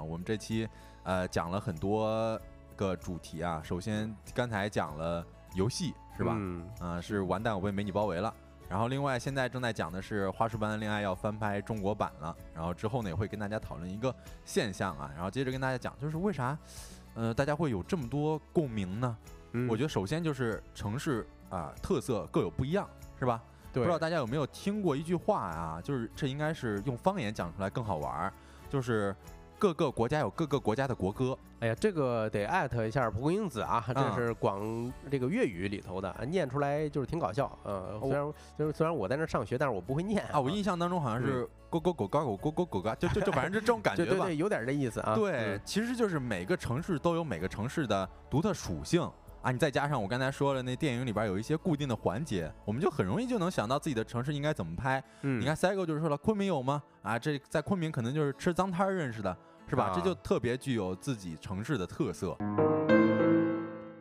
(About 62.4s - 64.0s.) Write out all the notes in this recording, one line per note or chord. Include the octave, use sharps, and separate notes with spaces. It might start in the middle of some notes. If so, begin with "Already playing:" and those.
Already playing: G#2
D#3
A2 C5
E3